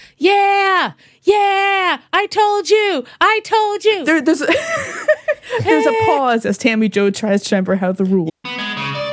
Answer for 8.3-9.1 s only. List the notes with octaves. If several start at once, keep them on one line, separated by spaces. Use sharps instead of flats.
B3
G#3
C#3
D5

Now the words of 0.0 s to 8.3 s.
Yeah, yeah. I told you. I told you. There, there's a, there's a pause as Tammy Jo tries to remember how the rules.